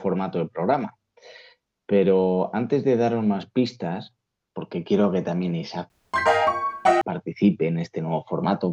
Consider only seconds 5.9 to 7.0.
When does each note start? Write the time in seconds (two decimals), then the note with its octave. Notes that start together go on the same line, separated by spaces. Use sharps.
6.14 C6 G6 B6
6.26 A#4 D#5 F5 G5 G#5
6.47 C#6
6.85 F4 D#5 E5 F#5 G5